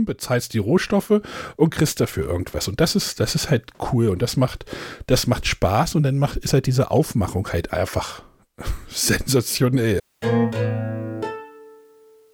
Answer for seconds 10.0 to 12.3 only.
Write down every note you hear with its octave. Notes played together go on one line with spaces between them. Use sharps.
A#2 E3 A#3
A2 B3
A4